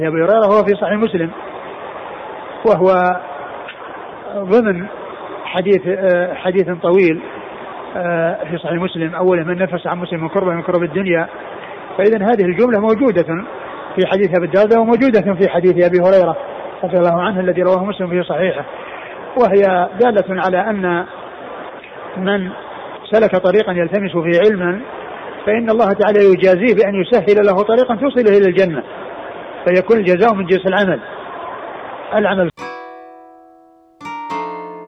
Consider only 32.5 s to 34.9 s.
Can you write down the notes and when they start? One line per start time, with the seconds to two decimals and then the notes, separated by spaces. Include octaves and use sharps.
32.57 E4 F#4 B4 D5
34.01 D4 A#4
34.30 F3 A3 D4 D#4 F4